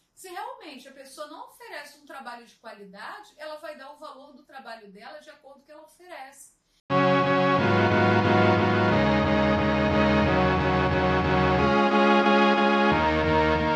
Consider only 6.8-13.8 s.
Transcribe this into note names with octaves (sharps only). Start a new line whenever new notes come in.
C#3 F#3 C#4
C#3 F#3 C#4
G#2 D#3 F#3 B3 F4
G#2 D#3 F#3 B3 F4
G#2 D#3 F#3 B3 F4
G#2 D#3 F#3 B3 F4
D#2 C#3 G#3 D#4
D#2 C#3 G#3 D#4
D#2 C#3 G#3 D#4
D#2 C#3 G#3 D#4
D#2 C#3 F#3
D#2 C#3 F#3
D#2 C#3 F#3
D#2 C#3 F#3
G#3 C#4 F4 G#4
G#3 C#4 F4 G#4
G#3 C#4 F4 G#4
G#3 C#4 F4 G#4
D#2 D#3 A#3
D#2 D#3 A#3
D#3 A#3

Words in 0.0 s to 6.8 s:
Se realmente a pessoa não oferece um trabalho de qualidade, ela vai dar o valor do trabalho dela de acordo com o que ela oferece.